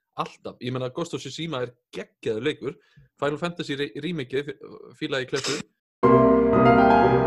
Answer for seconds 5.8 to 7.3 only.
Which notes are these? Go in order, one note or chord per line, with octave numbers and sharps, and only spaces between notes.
C2 C3 G3 A#3 C6
C2 C3 G3 A#3 D#6
F5
G5
G#5
C3 G3 A#3